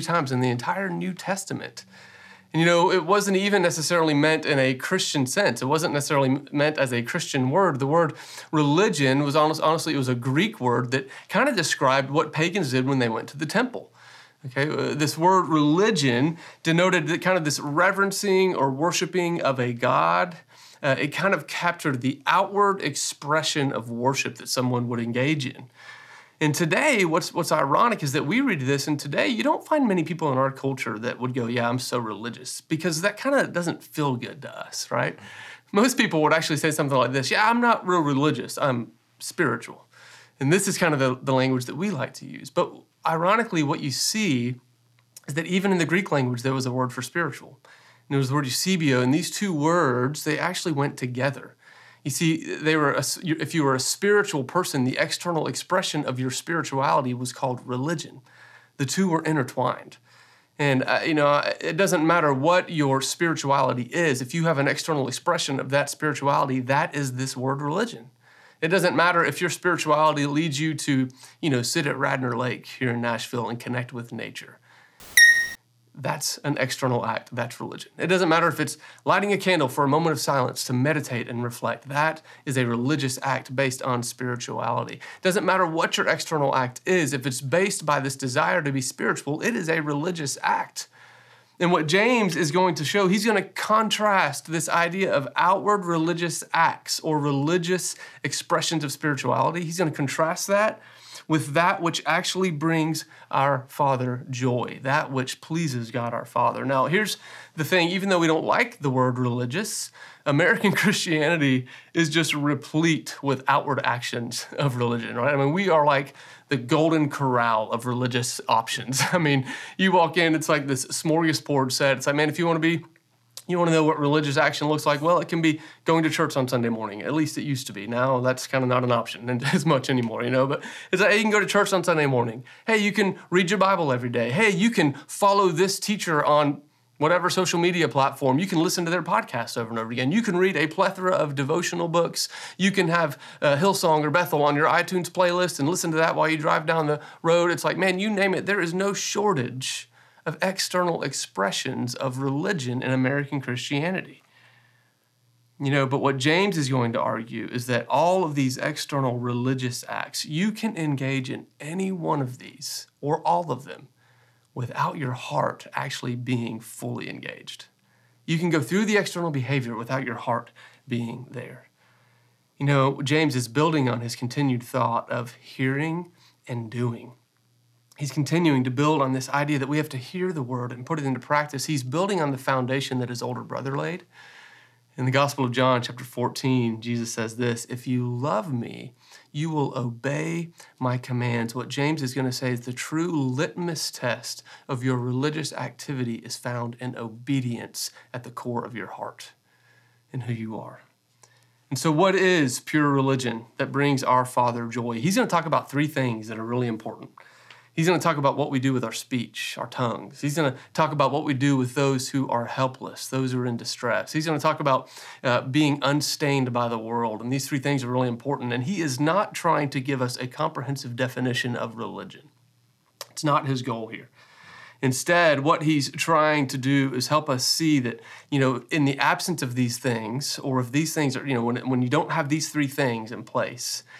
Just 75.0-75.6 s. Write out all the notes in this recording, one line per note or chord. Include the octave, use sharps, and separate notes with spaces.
A#6